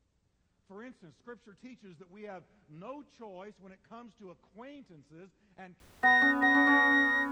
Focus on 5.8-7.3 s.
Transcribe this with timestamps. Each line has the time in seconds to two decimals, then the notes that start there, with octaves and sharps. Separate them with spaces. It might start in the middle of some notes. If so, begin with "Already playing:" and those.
6.03 B3 A#6
6.22 C#4
6.42 B3 A#6
6.55 C#4
6.67 C#4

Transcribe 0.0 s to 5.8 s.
For instance, Scripture teaches that we have no choice when it comes to acquaintances and